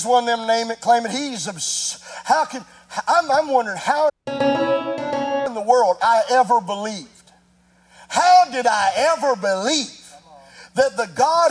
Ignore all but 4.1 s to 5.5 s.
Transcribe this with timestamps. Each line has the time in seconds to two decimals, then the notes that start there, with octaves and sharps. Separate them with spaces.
4.27 C#4
4.40 C#4
4.55 E4
4.98 D4
5.13 C#4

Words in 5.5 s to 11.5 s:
in the world I ever believed. How did I ever believe that the God